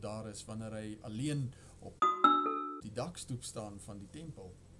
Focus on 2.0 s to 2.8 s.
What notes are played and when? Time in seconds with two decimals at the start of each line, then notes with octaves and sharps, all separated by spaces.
2.02 F#4 D#6
2.24 D4 E6
2.46 A4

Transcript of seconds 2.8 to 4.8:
die dakstoep staan van die tempel